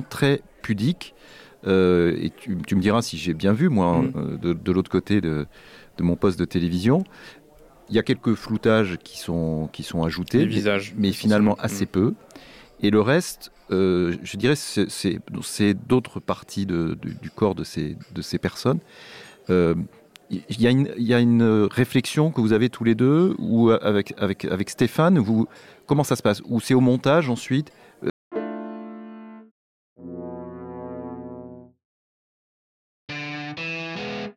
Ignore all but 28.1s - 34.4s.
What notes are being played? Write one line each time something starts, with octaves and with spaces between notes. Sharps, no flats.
A3 D4 E4 F4
F2 B2
D3
E3
G#3 B3